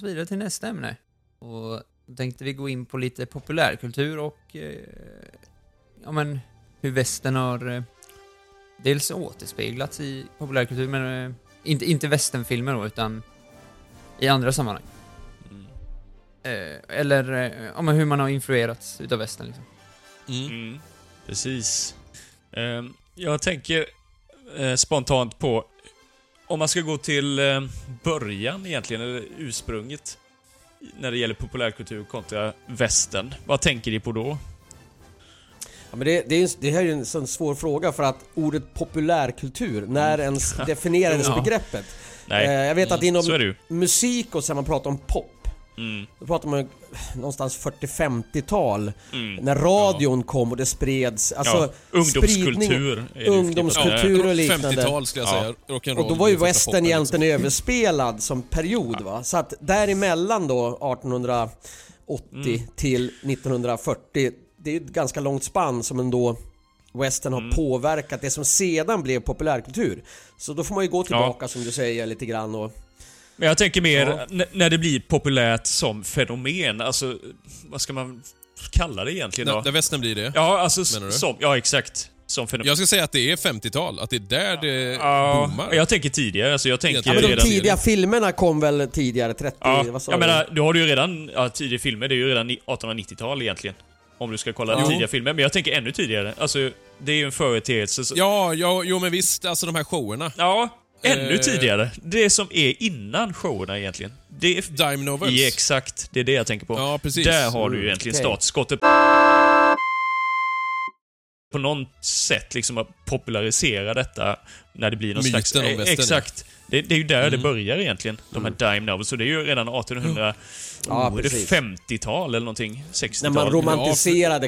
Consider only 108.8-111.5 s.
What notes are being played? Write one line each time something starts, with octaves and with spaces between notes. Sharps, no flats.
D4 E4 C5 E6
C6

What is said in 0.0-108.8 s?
vidare till nästa ämne. Och då tänkte vi gå in på lite populärkultur och... Eh, ja men, hur västern har... Eh, dels återspeglats i populärkultur, men... Eh, inte, inte västernfilmer då, utan i andra sammanhang. Eh, eller eh, ja, men hur man har influerats utav västern liksom. Mm. Mm, precis. Ehm, jag tänker eh, spontant på om man ska gå till eh, början egentligen, eller ursprunget, när det gäller populärkultur kontra västern, vad tänker ni på då? Ja, men det, det, är, det här är ju en sån svår fråga för att ordet populärkultur, när ens definierades Ja. begreppet? Nej, Eh, jag vet att inom det ju. musik och så när man pratar om pop Mm. Då pratar man någonstans 40-50-tal Mm. När radion kom och det spreds Alltså ja, ungdomskultur. Ungdomskultur och liknande 50-tal skulle jag Ja. säga. Rock'n'roll. Och då var ju western poppen, egentligen liksom. överspelad som period va? Så att däremellan då 1880 till 1940 Det är ju ett ganska långt spann som ändå Western har påverkat det som sedan blev populärkultur Så då får man ju gå tillbaka som du säger lite grann och Men jag tänker mer Ja. när det blir populärt som fenomen, alltså vad ska man kalla det egentligen då? Där västern blir det. Ja, alltså som, ja exakt. Som fenomen. Jag ska säga att det är 50-tal, att det är där det Ja, boomar. jag tänker tidigare, alltså jag tänker Ja, men de redan... tidiga filmerna kom väl tidigare, 30, Ja, vad sa jag du? menar, du har du ju redan, ja, tidiga filmer, det är ju redan ni- 1890-tal egentligen. Om du ska kolla Jo. tidiga filmer, men jag tänker ännu tidigare. Alltså, det är ju en företeelse så, Ja, ja, jo men visst, alltså de här showerna. Ja, ännu Eh. tidigare. Det som är innan showerna egentligen. Det är... Dime novels. Ja, exakt. Det är det jag tänker på. Ja, precis. Där har du ju Mm, egentligen okej. startskottet